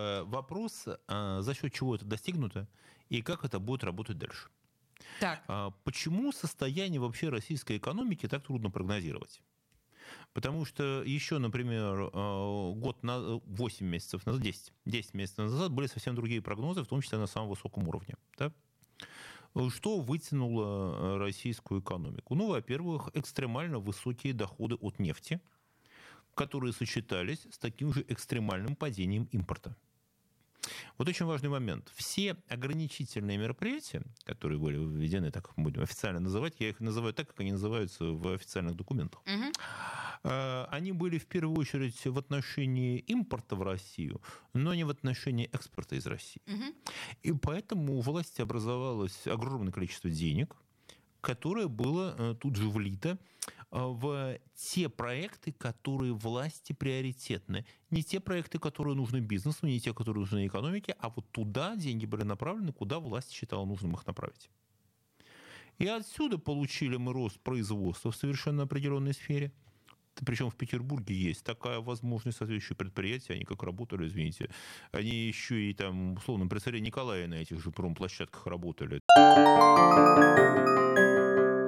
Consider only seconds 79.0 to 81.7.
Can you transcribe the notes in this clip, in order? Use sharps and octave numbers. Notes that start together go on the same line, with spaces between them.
F5
D3 G5
G5
D3
A#5
A#3
C6
F3 D6
D#6
D3
D#6
D3
G#6
C3 A#6
C3
D#6
C4
G3 G#6
C3
C3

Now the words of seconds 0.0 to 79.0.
Вопрос, а, за счет чего это достигнуто и как это будет работать дальше. Так. А, почему состояние вообще российской экономики так трудно прогнозировать? Потому что еще, например, э, год на 8 месяцев назад, 10, 10 месяцев назад были совсем другие прогнозы, в том числе на самом высоком уровне. Да? Что вытянуло российскую экономику? Ну, во-первых, экстремально высокие доходы от нефти, которые сочетались с таким же экстремальным падением импорта. Вот очень важный момент. Все ограничительные мероприятия, которые были введены, так будем официально называть, я их называю так, как они называются в официальных документах, угу. они были в первую очередь в отношении импорта в Россию, но не в отношении экспорта из России. Угу. И поэтому у власти образовалось огромное количество денег– которое было э, тут же влито в те проекты, которые власти приоритетны. Не те проекты, которые нужны бизнесу, не те, которые нужны экономике, а вот туда деньги были направлены, куда власть считала нужным их направить. И отсюда получили мы рост производства в совершенно определенной сфере, Причем в Петербурге есть такая возможность, соответствующие предприятия, они как работали, извините, они еще и там, условно, при царе Николае на этих же промплощадках работали.